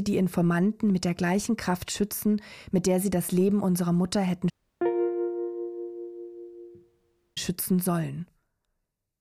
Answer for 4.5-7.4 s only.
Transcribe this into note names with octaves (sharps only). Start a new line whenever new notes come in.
F4 A#4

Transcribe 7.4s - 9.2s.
schützen sollen.